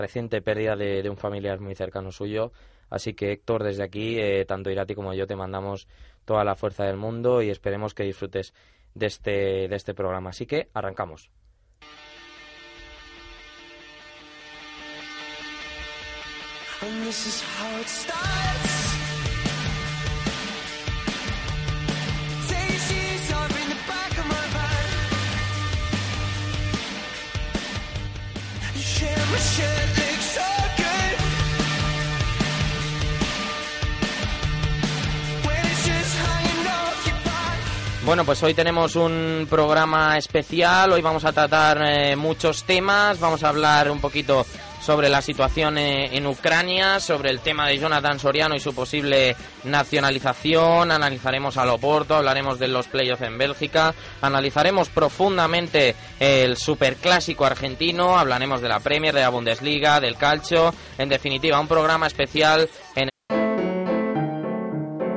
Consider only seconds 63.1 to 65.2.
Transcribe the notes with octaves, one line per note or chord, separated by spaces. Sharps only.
A3 C4 E4
F#3
A3 C4 E4
D#3 G5
F#3 A3 C4
D#3
F#3 A3 C4